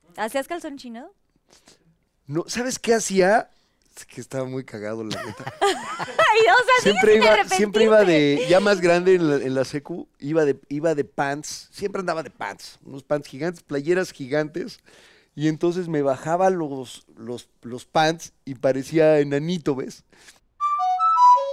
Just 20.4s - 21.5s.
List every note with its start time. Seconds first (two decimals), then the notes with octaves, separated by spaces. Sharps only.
20.60 D6
20.78 F#5
20.98 E6
21.16 B5
21.36 C#5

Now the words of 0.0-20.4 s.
¿Hacías calzón chino? No, ¿sabes qué hacía? Es que estaba muy cagado, la neta. Ay, o sea, Siempre iba, siempre iba de, ya más grande en la, en la secu, iba de, iba de pants, siempre andaba de pants, unos pants gigantes, playeras gigantes, y entonces me bajaba los, los, los pants y parecía enanito, ¿ves?